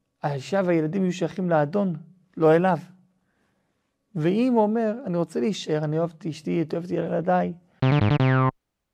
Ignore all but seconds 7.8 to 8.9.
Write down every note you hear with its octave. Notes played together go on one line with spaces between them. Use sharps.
C3
D3
G#2
D3
C3